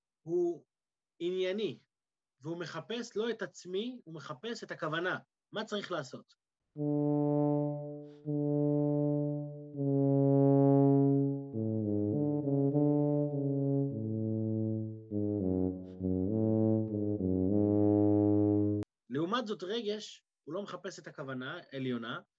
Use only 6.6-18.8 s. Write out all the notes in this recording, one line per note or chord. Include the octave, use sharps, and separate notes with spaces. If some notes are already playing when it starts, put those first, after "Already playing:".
D3
D3
C#3
A2
G#2
D3
C#3
D3
C#3
A2
G#2
F#2
F#2
A2
G#2
F#2
G#2